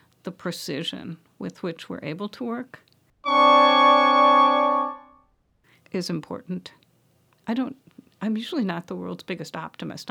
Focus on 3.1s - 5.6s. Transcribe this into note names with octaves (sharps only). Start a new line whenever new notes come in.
C4 D4 C#5 D5 G#5 C#6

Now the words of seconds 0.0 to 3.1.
the precision with which we're able to work